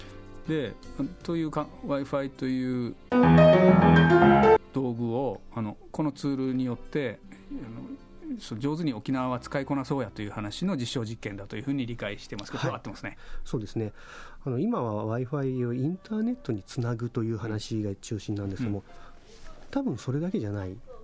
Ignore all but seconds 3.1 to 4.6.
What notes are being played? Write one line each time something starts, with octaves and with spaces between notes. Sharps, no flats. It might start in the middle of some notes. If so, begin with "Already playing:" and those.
B3
E2
D#5
F#3
E1
E2
G6
F4
C#2
A4